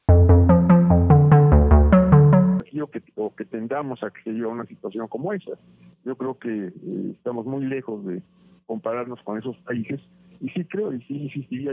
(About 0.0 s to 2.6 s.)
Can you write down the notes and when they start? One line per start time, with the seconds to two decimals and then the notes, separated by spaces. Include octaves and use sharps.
0.09 F2
0.29 F2
0.49 F3
0.70 F3
0.90 F2
1.10 D3
1.32 D3
1.52 D2
1.71 D2
1.92 F#3
2.12 D3
2.33 F#3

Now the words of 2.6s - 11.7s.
aquí o que, o que tendamos a que se lleve a una situación como esa. Yo creo que eh, estamos muy lejos de compararnos con esos países y sí creo y sí insistiría